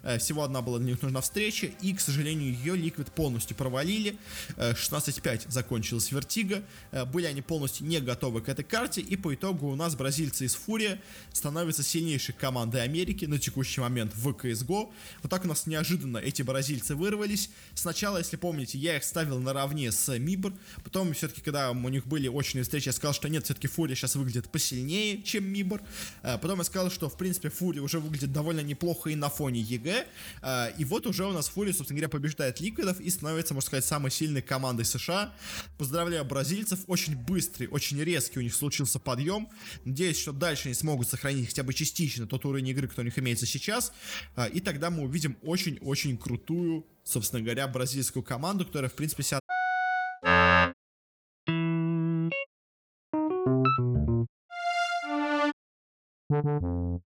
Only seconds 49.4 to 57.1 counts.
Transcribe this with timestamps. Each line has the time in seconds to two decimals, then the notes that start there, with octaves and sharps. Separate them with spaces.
49.50 F#5
50.24 F2 F3 A4 C#5
51.48 E3
52.32 C#5
53.14 D#4
53.30 F#4
53.46 C3
53.65 E6
53.78 B2
53.95 D2
54.08 A#2
54.49 F5
55.02 D4
56.30 D3
56.44 D3
56.61 F2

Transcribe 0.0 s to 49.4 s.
Всего одна была для них нужна встреча. И, к сожалению, ее Liquid полностью провалили. 16-5 закончилась Вертига. Были они полностью не готовы к этой карте. И по у нас бразильцы из Фурия становятся сильнейшей командой Америки на текущий момент в CSGO. Вот так у нас неожиданно эти бразильцы вырвались. Сначала, если помните, я их ставил наравне с MIBR. Потом, все-таки, когда у них были очные встречи, я сказал, что нет, все-таки Фурия сейчас выглядит посильнее, чем MIBR. Э, потом я сказал, что, в принципе, Фурия уже выглядит довольно неплохо и на фоне EG. Э, и вот уже у нас Фурия, собственно говоря, побеждает Ликвидов и становится, можно сказать, самой сильной командой США. Поздравляю бразильцев. Очень быстрый, очень резкий у них случился подъем подъем. Надеюсь, что дальше они смогут сохранить хотя бы частично тот уровень игры, который у них имеется сейчас. А, и тогда мы увидим очень-очень крутую собственно говоря, бразильскую команду, которая, в принципе, себя